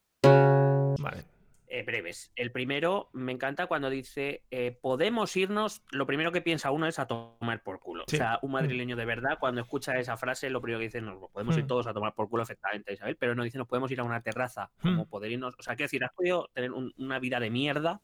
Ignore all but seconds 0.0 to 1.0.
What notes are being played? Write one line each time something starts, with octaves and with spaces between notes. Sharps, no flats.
C#3 F#4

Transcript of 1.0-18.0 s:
Vale. Eh, breves. El primero, me encanta cuando dice, eh, podemos irnos, lo primero que piensa uno es a tomar por culo. Sí. O sea, un madrileño de verdad, cuando escucha esa frase, lo primero que dice, nos podemos ir Mm. todos a tomar por culo, efectivamente, Isabel, pero no dice, nos podemos ir a una terraza, Mm. como poder irnos, o sea, quiero decir, has podido tener un- una vida de mierda,